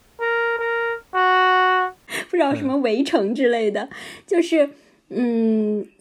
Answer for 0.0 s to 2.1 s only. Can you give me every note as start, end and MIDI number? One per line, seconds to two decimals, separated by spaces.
0.20 0.59 70
0.59 0.94 70
1.14 1.85 66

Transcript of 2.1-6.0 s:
不知道什么围城之类的，就是嗯，